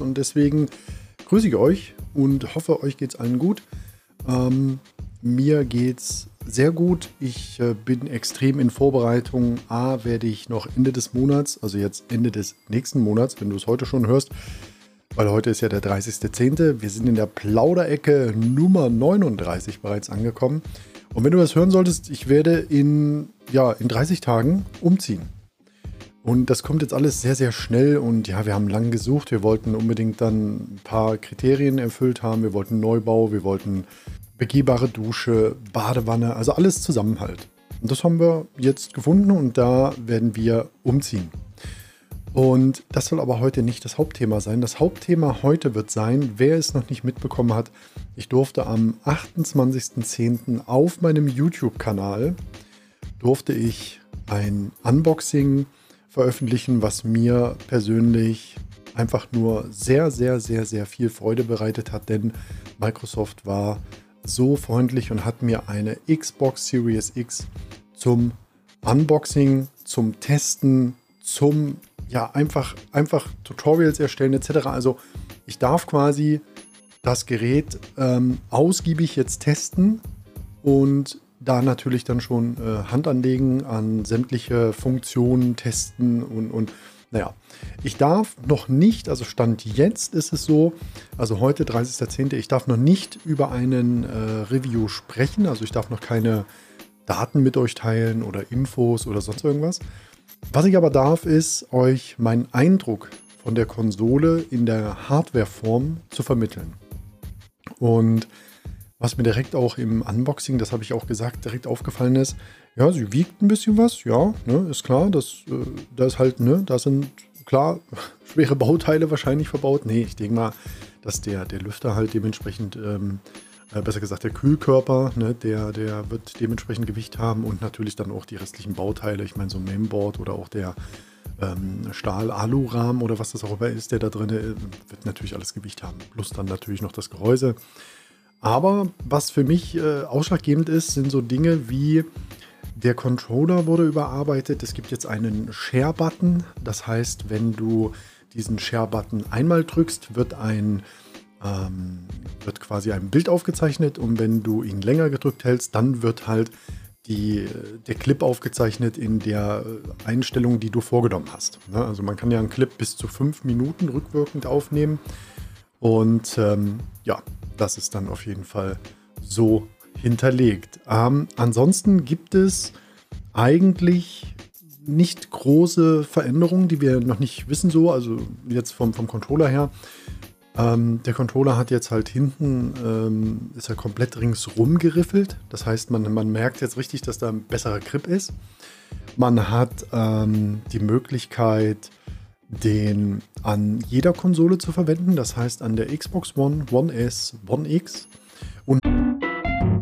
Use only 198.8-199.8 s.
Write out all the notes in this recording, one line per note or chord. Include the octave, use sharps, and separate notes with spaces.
D#1 B3 D4
C#4
E4 F4 B4
F#1 C4 F5
G#1 F2 C3 F3 F#3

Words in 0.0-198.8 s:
und deswegen grüße ich euch und hoffe, euch geht es allen gut. Ähm, mir geht's sehr gut. Ich äh, bin extrem in Vorbereitung. A, werde ich noch Ende des Monats, also jetzt Ende des nächsten Monats, wenn du es heute schon hörst, weil heute ist ja der 30.10. Wir sind in der Plauderecke Nummer 39 bereits angekommen. Und wenn du was hören solltest, ich werde in, ja, in 30 Tagen umziehen. Und das kommt jetzt alles sehr, sehr schnell und ja, wir haben lange gesucht. Wir wollten unbedingt dann ein paar Kriterien erfüllt haben. Wir wollten Neubau, wir wollten begehbare Dusche, Badewanne, also alles zusammen halt. Und das haben wir jetzt gefunden und da werden wir umziehen. Und das soll aber heute nicht das Hauptthema sein. Das Hauptthema heute wird sein, wer es noch nicht mitbekommen hat, ich durfte am 28.10. auf meinem YouTube-Kanal durfte ich ein Unboxing veröffentlichen, was mir persönlich einfach nur sehr, sehr, sehr, sehr viel Freude bereitet hat, denn Microsoft war so freundlich und hat mir eine Xbox Series X zum Unboxing, zum Testen, zum ja, einfach, einfach Tutorials erstellen etc. Also ich darf quasi das Gerät ähm, ausgiebig jetzt testen und da natürlich dann schon äh, Hand anlegen an sämtliche Funktionen testen und, und naja, ich darf noch nicht, also Stand jetzt ist es so, also heute 30.10., ich darf noch nicht über einen äh, Review sprechen, also ich darf noch keine Daten mit euch teilen oder Infos oder sonst irgendwas. Was ich aber darf, ist euch meinen Eindruck von der Konsole in der Hardwareform zu vermitteln. Und was mir direkt auch im Unboxing, das habe ich auch gesagt, direkt aufgefallen ist, ja, sie wiegt ein bisschen was, ja, ne, ist klar, das, äh, da ist halt, ne, da sind klar schwere Bauteile wahrscheinlich verbaut. Nee, ich denke mal, dass der, der Lüfter halt dementsprechend ähm, äh, besser gesagt der Kühlkörper, ne, der, der wird dementsprechend Gewicht haben und natürlich dann auch die restlichen Bauteile. Ich meine, so ein Mainboard oder auch der ähm, Stahl-Alu-Rahmen oder was das auch immer ist, der da drin ist, wird natürlich alles Gewicht haben. Plus dann natürlich noch das Gehäuse. Aber was für mich äh, ausschlaggebend ist, sind so Dinge wie der Controller wurde überarbeitet. Es gibt jetzt einen Share-Button. Das heißt, wenn du diesen Share-Button einmal drückst, wird ein ähm, wird quasi ein Bild aufgezeichnet und wenn du ihn länger gedrückt hältst, dann wird halt die, der Clip aufgezeichnet in der Einstellung, die du vorgenommen hast. Ne? Also man kann ja einen Clip bis zu fünf Minuten rückwirkend aufnehmen und ähm, ja, das ist dann auf jeden Fall so hinterlegt. Ähm, ansonsten gibt es eigentlich nicht große Veränderungen, die wir noch nicht wissen so, also jetzt vom, vom Controller her. Ähm, der Controller hat jetzt halt hinten, ähm, ist er komplett ringsrum geriffelt. Das heißt, man, man merkt jetzt richtig, dass da ein besserer Grip ist. Man hat ähm, die Möglichkeit, den an jeder Konsole zu verwenden. Das heißt, an der Xbox One, One S, One X und